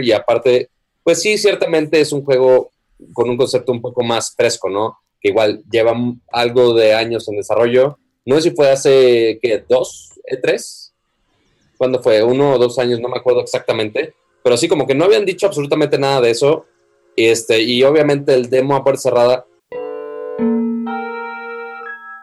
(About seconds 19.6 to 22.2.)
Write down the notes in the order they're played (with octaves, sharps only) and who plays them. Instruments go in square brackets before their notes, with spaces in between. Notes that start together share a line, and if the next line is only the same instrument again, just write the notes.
[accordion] D3 [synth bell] B4
[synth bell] A#3 A4
[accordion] A#4 E6 [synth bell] G5 A#5
[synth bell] E6 G#6